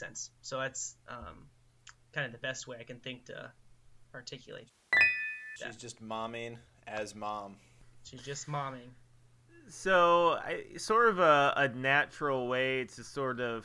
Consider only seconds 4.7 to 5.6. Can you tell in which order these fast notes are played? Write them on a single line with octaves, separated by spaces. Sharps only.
B6 A6 D#7